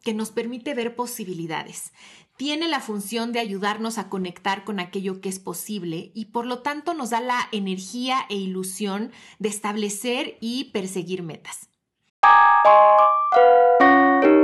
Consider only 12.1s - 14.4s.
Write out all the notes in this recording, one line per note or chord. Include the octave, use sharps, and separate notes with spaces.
G5 G#5 A#5 D6 D#6 G#6
D#5 G#5 C6 C#6
D6
B4 F5 F#5
C#4 F4 C#5 F#5 C#6 A#6
D#4 G4 A#4 C#5